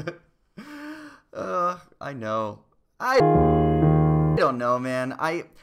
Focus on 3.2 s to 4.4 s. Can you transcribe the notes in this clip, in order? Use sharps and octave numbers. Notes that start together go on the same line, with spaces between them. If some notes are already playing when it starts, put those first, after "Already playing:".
Already playing: D#3 F4 G#4
D#2
D#3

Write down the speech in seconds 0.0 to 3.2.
Uh, I know. I